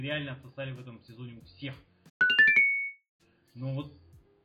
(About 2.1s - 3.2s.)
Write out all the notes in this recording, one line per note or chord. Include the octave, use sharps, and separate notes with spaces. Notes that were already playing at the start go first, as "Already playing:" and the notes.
F#6
F7
A6
D7
C#7